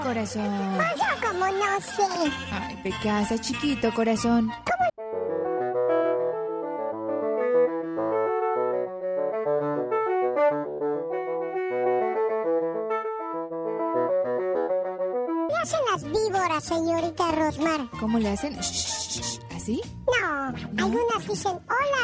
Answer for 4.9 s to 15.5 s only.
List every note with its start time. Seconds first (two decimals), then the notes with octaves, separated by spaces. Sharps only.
4.98 A3
5.13 F#2
5.28 E3
5.44 F#4
5.58 B2
5.74 B2
5.88 E4
6.03 B2
6.18 E3
6.33 A4
6.48 E3
6.63 D4
6.77 A2
6.92 A2
7.08 D4
7.22 A3
7.38 B3
7.52 E3
7.67 E3
7.82 E3
7.96 A2
8.12 A4
8.26 F#4
8.42 A4
8.56 B2
8.72 F#3
8.86 F#3
9.02 F#3
9.17 D3
9.32 A3
9.46 D3
9.60 D3
9.76 B2
9.91 A4
10.06 F#4
10.21 B2
10.36 D4
10.50 D3
10.65 D2
10.81 D3
10.95 E3
11.11 F#4
11.25 E3
11.40 F#4
11.55 F#4
11.70 B2
11.85 F#4
12.00 A3
12.15 A3
12.29 A3
12.44 E3
12.60 E3
12.74 A3
12.90 A4
13.05 A4
13.20 E4
13.34 E3
13.50 E3
13.65 A3
13.79 E4
13.95 B2
14.09 F#3
14.24 B2
14.38 F#3
14.54 E2
14.69 F#3
14.84 F#3
14.98 F#3
15.13 B3
15.28 E4